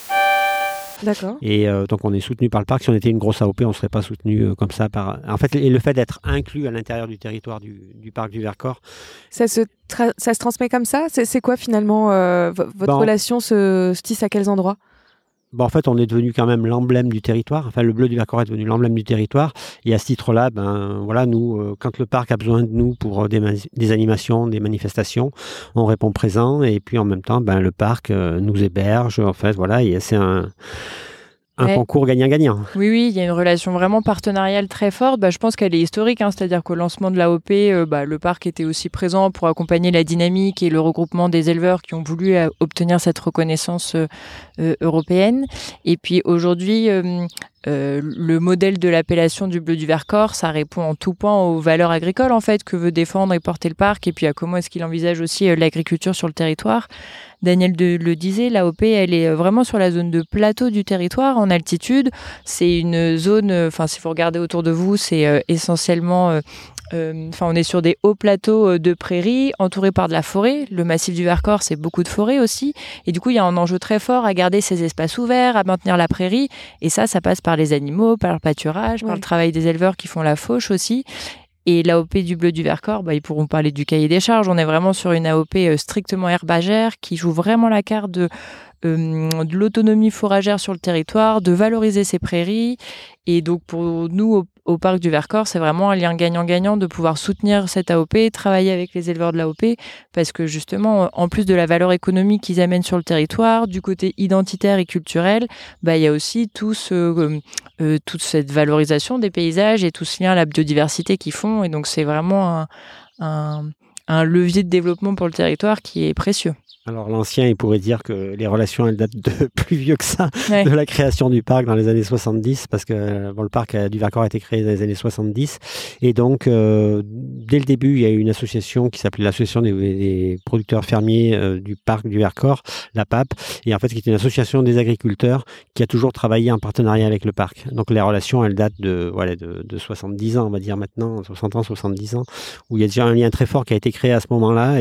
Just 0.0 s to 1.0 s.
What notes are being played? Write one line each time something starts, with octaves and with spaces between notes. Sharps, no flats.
D5 G5